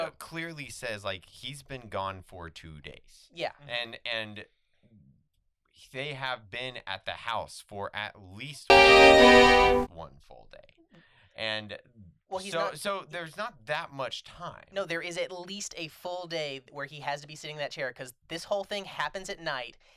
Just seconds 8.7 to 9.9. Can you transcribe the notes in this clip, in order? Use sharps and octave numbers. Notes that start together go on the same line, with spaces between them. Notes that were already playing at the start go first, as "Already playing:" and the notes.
Already playing: A#3 C#4 G4
D#5
B3 G4